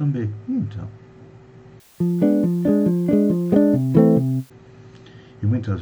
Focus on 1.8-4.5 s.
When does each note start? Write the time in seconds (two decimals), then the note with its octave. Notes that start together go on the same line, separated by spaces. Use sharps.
2.00 F3
2.22 G#3 B3 D4
2.43 F3
2.65 G#3 B3 D4
2.86 F3
3.08 G#3 B3 D4
3.30 F3
3.52 G#3 B3
3.56 D4
3.73 C3
3.95 E3 A3 C4
4.16 C3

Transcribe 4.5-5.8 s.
e muitas